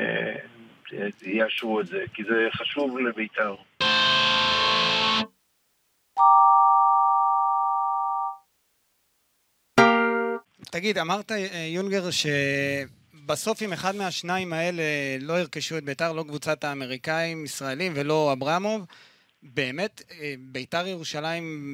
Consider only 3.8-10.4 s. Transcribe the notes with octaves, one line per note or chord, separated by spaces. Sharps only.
A3 C5
G5 A#5 D6
A#3 G4 A#4 F5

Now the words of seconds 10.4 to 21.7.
תגיד, אמרת, אה, יונגר, שבסוף אם אחד מהשניים האלה לא ירכשו את בית"ר, לא קבוצת האמריקאים, ישראלים ולא אברמוב, באמת אה, ביתר ירושלים